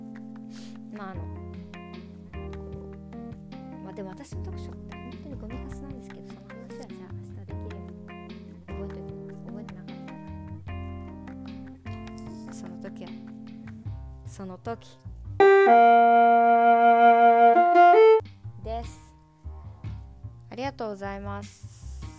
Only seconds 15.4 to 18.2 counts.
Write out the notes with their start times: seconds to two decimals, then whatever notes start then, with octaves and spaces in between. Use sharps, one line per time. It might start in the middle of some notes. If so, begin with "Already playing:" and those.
Already playing: G4
15.67 A#3
17.55 F4
17.75 F4
17.94 A4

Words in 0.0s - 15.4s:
まああのまあでも私の読書ってその時